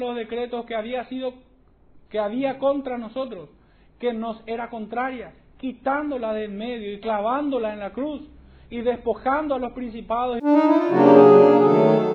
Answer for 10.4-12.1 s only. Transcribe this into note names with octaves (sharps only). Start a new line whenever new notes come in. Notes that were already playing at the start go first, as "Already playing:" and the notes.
D4
D#4
E4
F4
C#3 F#3 A#3 D4 F#4
G4
G#4
C#3 F#3 A#3 D4
G#4
D#3 F#3 A3 A4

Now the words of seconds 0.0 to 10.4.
los decretos que había sido que había contra nosotros, que nos era contraria, quitándola de en medio y clavándola en la cruz y despojando a los principados